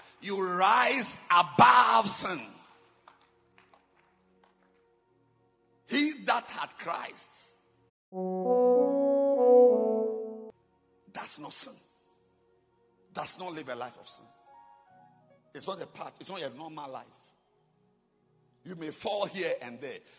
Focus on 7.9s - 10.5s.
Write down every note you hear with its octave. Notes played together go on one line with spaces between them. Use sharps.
F#3
B3
C#4
B3
A3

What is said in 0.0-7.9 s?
you rise above sin. He that had Christ